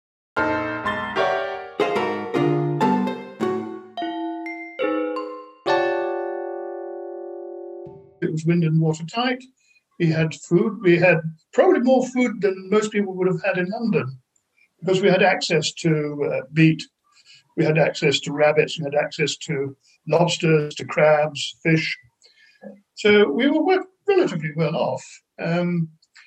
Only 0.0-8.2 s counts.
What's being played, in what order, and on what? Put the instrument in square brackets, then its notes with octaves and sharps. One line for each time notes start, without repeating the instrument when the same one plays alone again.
[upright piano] A#1 D#4 A4 C5 F6
B1 G#3 C6 A6 G7
G4 A#4 C#5 D5 E5 F#5
[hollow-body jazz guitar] G#4 A4 C5 D#5 F5
G#2 F#4 A4 A#4 B5
D3 D4 F4 G#4 A#4
G3 B3 A4 A#4 C5 A5
C5
A2 F#4
[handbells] E4 F5
C7
D#4 G#4 B4 C5
C6
[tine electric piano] F4 G4 C#5 D5 F#5 A5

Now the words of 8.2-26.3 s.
It was wind and watertight. We had food. We had probably more food than most people would have had in London because we had access to uh, beet, we had access to rabbits, we had access to lobsters, to crabs, fish. So we were relatively well off. Um,